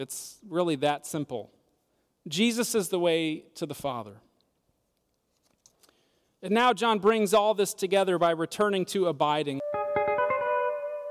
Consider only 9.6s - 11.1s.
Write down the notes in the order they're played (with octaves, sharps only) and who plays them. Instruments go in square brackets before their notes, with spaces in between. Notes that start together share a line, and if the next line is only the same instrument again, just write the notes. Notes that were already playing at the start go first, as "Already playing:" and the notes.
Already playing: [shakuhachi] D5
[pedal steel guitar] G#4
G#4
G#4
B4
C5
B4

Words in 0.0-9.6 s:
It's really that simple. Jesus is the way to the Father. And now John brings all this together by returning to abiding.